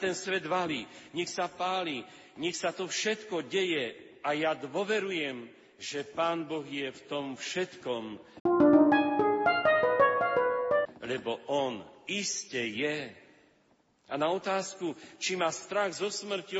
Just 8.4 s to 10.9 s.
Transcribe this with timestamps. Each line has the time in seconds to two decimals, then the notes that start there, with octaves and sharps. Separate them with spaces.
8.45 F4
8.60 D4
8.73 D#4
8.92 G#5
9.19 G#4
9.46 F5
9.65 D#5
9.83 B4
10.00 C#5
10.21 F5
10.37 B4
10.71 D5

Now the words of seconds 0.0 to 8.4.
ten svet valí, nech sa páli, nech sa to všetko deje a ja dôverujem, že Pán Boh je v tom všetkom,